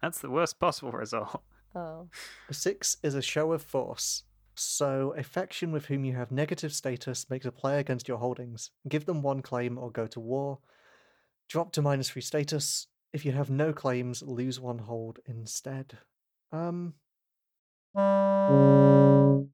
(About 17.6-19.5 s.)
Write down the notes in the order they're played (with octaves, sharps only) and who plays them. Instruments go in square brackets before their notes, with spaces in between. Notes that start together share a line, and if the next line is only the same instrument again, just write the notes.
[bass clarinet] G3
[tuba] C#3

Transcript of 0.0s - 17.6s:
That's the worst possible result. Oh. A six is a show of force. So, a faction with whom you have negative status makes a play against your holdings. Give them one claim or go to war. Drop to minus three status. If you have no claims, lose one hold instead. Um,